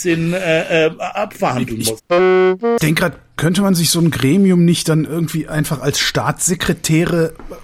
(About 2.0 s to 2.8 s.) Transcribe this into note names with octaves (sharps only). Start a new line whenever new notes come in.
F3
F#3
A#3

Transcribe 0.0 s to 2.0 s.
sind, äh, äh, abverhandeln Ich muss.